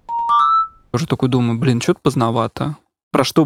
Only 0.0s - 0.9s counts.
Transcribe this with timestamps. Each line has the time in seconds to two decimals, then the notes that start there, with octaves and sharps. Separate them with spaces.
0.09 A#5
0.19 A#5
0.29 D6
0.39 E6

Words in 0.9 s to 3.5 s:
уже такой думаю, блин, что-то поздновато. Про что